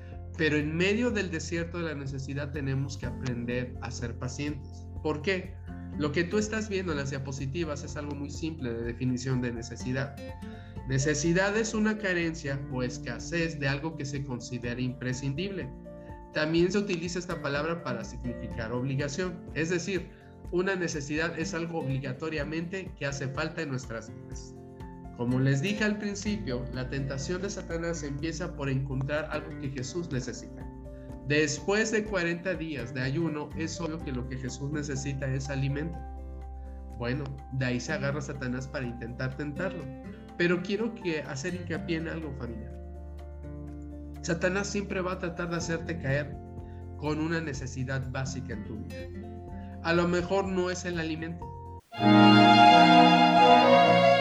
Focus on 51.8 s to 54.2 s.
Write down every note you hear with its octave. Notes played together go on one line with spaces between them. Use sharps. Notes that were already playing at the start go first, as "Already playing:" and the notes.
A#2 G#3 D#4 F5 G#5
F3 B3 D#4
A#2 F3 B3 D#4 F5 G#5
C#5 F5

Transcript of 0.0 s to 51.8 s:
pero en medio del desierto de la necesidad tenemos que aprender a ser pacientes. ¿Por qué? Lo que tú estás viendo en las diapositivas es algo muy simple de definición de necesidad. Necesidad es una carencia o escasez de algo que se considera imprescindible. También se utiliza esta palabra para significar obligación, es decir, una necesidad es algo obligatoriamente que hace falta en nuestras vidas. Como les dije al principio, la tentación de Satanás empieza por encontrar algo que Jesús necesita. Después de 40 días de ayuno, es obvio que lo que Jesús necesita es alimento. Bueno, de ahí se agarra Satanás para intentar tentarlo. Pero quiero que hacer hincapié en algo, familiar. Satanás siempre va a tratar de hacerte caer con una necesidad básica en tu vida. A lo mejor no es el alimento,